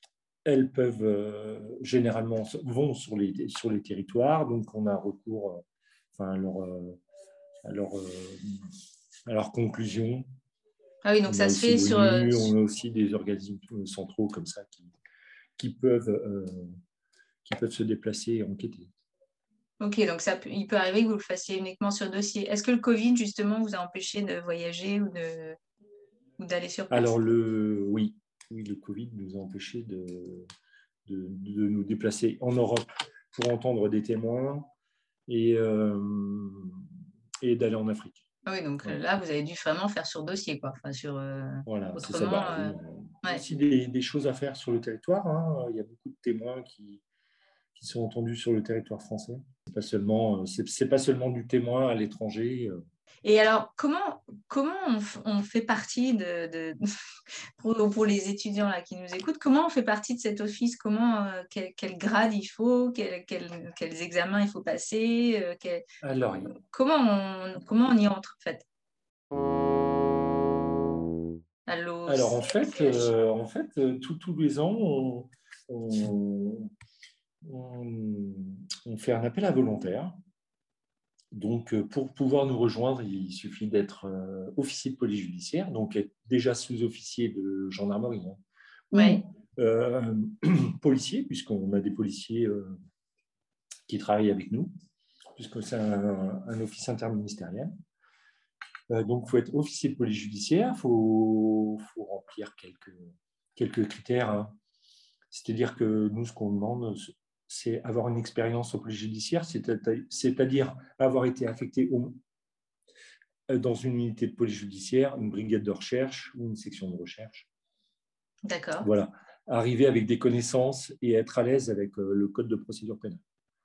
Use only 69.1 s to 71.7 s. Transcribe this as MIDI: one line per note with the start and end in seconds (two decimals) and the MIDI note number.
69.33 71.34 40
69.33 71.12 49